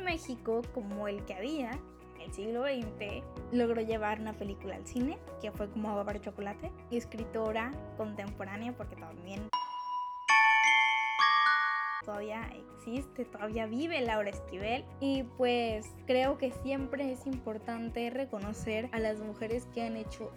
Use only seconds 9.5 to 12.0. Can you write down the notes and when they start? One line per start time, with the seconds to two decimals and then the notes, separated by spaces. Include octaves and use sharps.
9.53 B5
10.28 A5 C#6 A6 C#7 D7 F#7
10.64 C7 C#7 G7
11.19 C#6 D6 G#6 A#6
11.46 F#6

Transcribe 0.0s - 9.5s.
México como el que había, el siglo XX, logró llevar una película al cine, que fue como Agua para Chocolate, y escritora contemporánea, porque también